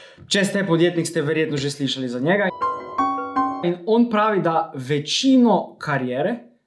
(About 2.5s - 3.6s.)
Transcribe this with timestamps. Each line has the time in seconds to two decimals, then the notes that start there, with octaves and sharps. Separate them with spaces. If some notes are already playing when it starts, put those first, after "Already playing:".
Already playing: B5
2.61 B4 C6
2.80 F#4
2.98 C#4 C#6
3.18 B4
3.36 C#4 C6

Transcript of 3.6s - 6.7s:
In on pravi, da večino karijere